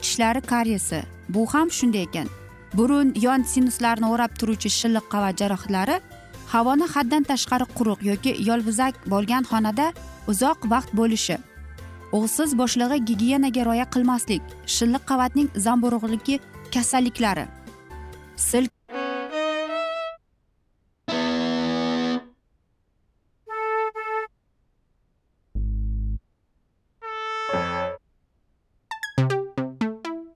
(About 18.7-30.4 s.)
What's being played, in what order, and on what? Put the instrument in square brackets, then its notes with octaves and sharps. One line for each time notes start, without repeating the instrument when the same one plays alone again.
[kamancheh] B3 C#4
D#4 D#5
E5
[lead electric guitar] B3 E4
[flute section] A4
A4
[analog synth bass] G#1
[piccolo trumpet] A4
[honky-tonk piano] F2 C#5
[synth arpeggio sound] A5
G#6
C3
G4
C3
A3
E4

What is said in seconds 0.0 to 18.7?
tishlari karyesi bu ham shunday ekan. Burun yon sinuslarni o'rab turuvchi shilliq qavat jarohatlari havoni haddan tashqari quruq yoki yolg'izak bo'lgan xonada uzoq vaqt bo'lishi. O'g'siz bo'shlig'i gigiyenaga rioya qilmaslik shilliq qavatning zamburug'ligi kasalliklari. Sil